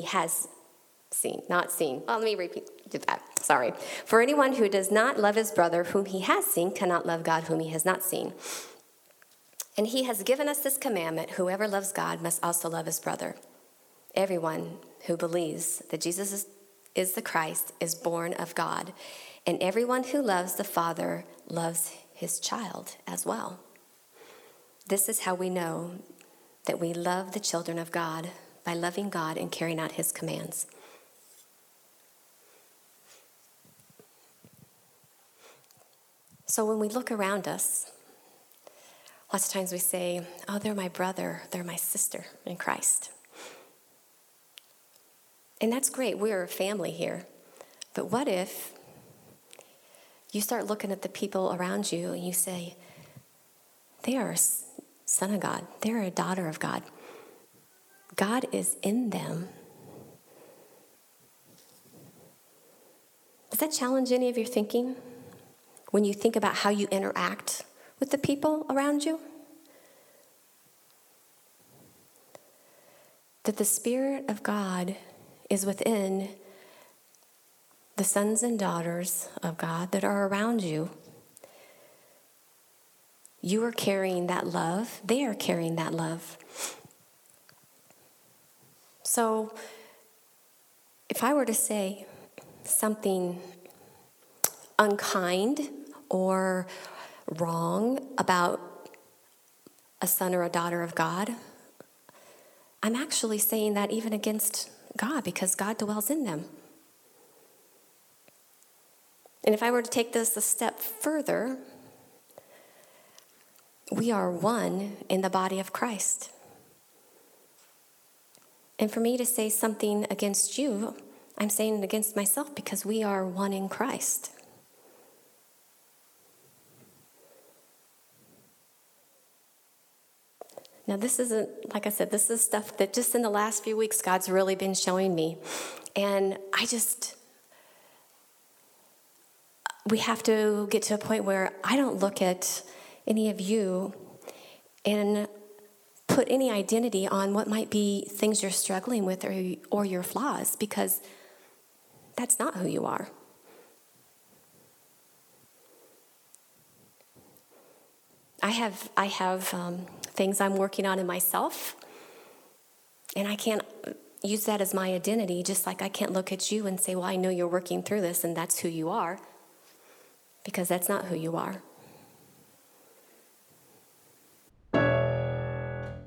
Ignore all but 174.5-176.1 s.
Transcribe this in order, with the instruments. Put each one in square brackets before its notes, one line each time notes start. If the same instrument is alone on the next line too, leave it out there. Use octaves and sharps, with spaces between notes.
[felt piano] E1 D4 C#5 E5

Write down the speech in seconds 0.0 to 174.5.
has seen, not seen. Well, let me repeat that. Sorry. For anyone who does not love his brother whom he has seen cannot love God whom he has not seen. And he has given us this commandment whoever loves God must also love his brother. Everyone who believes that Jesus is, is the Christ is born of God, and everyone who loves the Father loves his child as well. This is how we know that we love the children of God by loving God and carrying out his commands. So when we look around us, lots of times we say, Oh, they're my brother, they're my sister in Christ. And that's great, we're a family here. But what if you start looking at the people around you and you say, They are a son of God, they're a daughter of God. God is in them. Does that challenge any of your thinking? when you think about how you interact with the people around you? That the Spirit of God is within the sons and daughters of God that are around you. You are carrying that love, they are carrying that love. So, if I were to say something unkind or wrong about a son or a daughter of God, I'm actually saying that even against God because God dwells in them. And if I were to take this a step further, we are one in the body of Christ. And for me to say something against you, I'm saying it against myself because we are one in Christ. Now, this isn't, like I said, this is stuff that just in the last few weeks God's really been showing me. And I just, we have to get to a point where I don't look at any of you and put any identity on what might be things you're struggling with or, or your flaws because that's not who you are. I have, I have um, things I'm working on in myself, and I can't use that as my identity, just like I can't look at you and say, Well, I know you're working through this, and that's who you are, because that's not who you are.